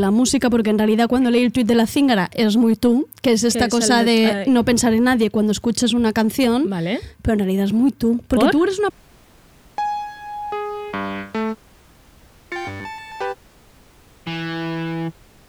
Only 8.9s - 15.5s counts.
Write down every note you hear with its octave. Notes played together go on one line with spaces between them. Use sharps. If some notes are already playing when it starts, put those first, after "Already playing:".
G#5
G#4
G2
A3
F4 G5 A6 C#7
G2
A5
G4 B4
E3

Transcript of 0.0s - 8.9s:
la música, porque en realidad cuando leí el tweet de la Zingara es muy tú, que es esta es cosa de eh, no pensar en nadie cuando escuchas una canción, Vale. pero en realidad es muy tú. Porque ¿Por? tú eres una